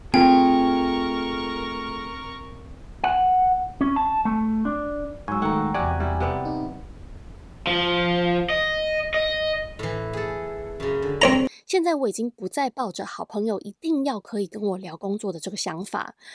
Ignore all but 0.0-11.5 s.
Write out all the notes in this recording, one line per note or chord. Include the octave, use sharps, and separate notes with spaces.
A3 C4 F4 G#4 A#4 G5 C#6
F#5
C#4
A5
A3
D4
G#2 F#3 G#5 C#6 E6
D#3 A3 F#5 G5 A#5
E2 C3 F#4 G4 D5 G#5
G3 E4
C3 B3 D5
D#4
F3
D#5
D#5
A2 E3
G#4 A4
F#2 C#3
D3
C4 C#5 A#5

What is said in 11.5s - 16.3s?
现在我已经不再抱着好朋友一定要可以跟我聊工作的这个想法，